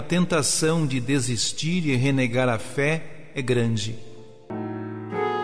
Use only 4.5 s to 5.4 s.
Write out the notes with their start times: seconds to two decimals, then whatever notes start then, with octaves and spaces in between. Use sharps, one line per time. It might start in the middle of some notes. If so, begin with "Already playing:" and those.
Already playing: A2 F#3 A3 D#4
5.12 F#3 B3 F#4 G#4 A4